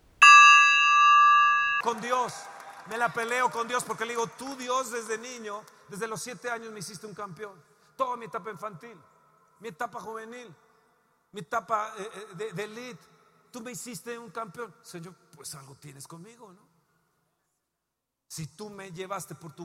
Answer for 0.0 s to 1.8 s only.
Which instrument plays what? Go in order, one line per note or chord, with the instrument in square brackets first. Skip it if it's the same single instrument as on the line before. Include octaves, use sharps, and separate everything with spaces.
[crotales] D6 G#6 E7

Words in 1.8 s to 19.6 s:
con Dios, me la peleo con Dios porque le digo, tú Dios desde niño, desde los siete años me hiciste un campeón. Toda mi etapa infantil, mi etapa juvenil, mi etapa de, de elite, tú me hiciste un campeón. Señor, pues algo tienes conmigo, ¿no? Si tú me llevaste por tu